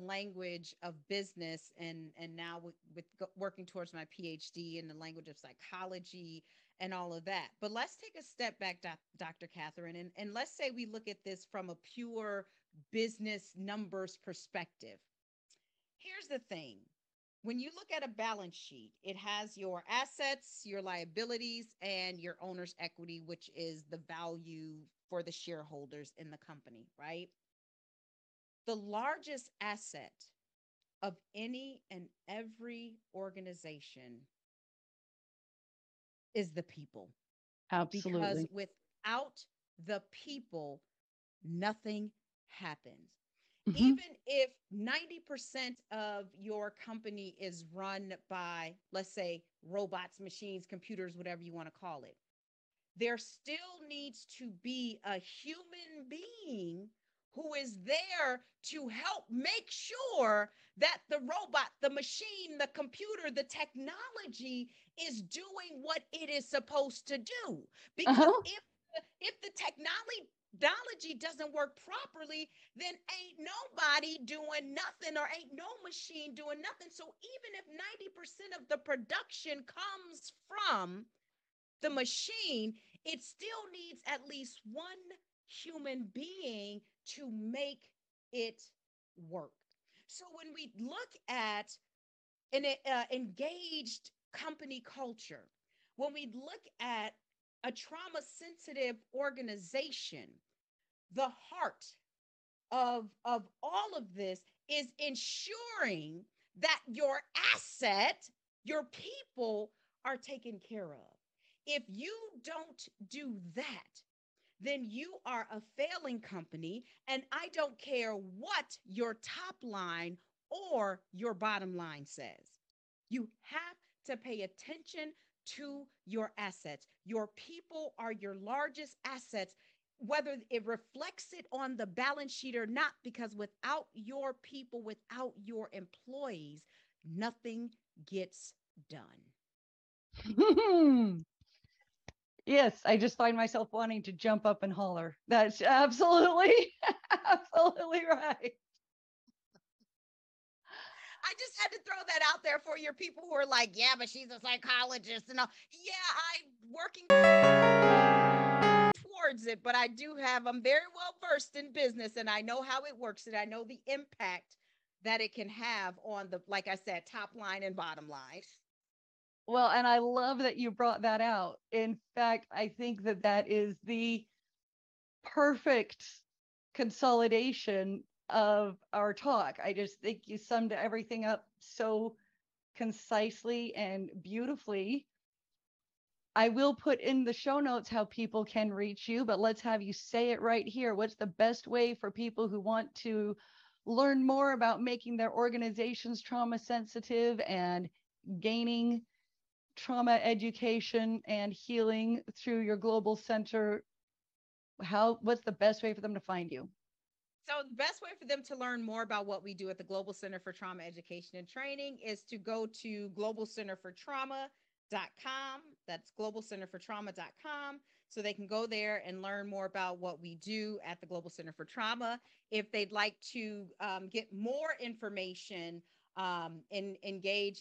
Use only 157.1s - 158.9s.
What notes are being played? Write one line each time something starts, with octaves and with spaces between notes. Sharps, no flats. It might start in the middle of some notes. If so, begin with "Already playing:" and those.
Already playing: G3 C#5
E5
C#3 C#5
A#4
C4 G#4
G4
G#4
C#3
G3 G#4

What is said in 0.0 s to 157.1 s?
language of business and and now with, with working towards my phd in the language of psychology and all of that. But let's take a step back doc, dr catherine and, and let's say we look at this from a pure business numbers perspective. Here's the thing. When you look at a balance sheet it has your assets your liabilities and your owner's equity which is the value for the shareholders in the company right? The largest asset of any and every organization is the people. Absolutely. Because without the people, nothing happens. Mm-hmm. Even if 90% of your company is run by, let's say, robots, machines, computers, whatever you want to call it, there still needs to be a human being who is there to help make sure that the robot, the machine, the computer, the technology is doing what it is supposed to do. Because uh-huh. if if the technology technology doesn't work properly, then ain't nobody doing nothing or ain't no machine doing nothing. So even if 90% of the production comes from the machine, it still needs at least one human being to make it work. So when we look at an uh, engaged company culture, when we look at a trauma sensitive organization, the heart of, of all of this is ensuring that your asset, your people are taken care of. If you don't do that, then you are a failing company. And I don't care what your top line or your bottom line says. You have to pay attention to your assets. Your people are your largest assets, whether it reflects it on the balance sheet or not, because without your people, without your employees, nothing gets done. Yes, I just find myself wanting to jump up and holler. That's absolutely, absolutely right. I just had to throw that out there for your people who are like, yeah, but she's a psychologist and all. Yeah, I'm working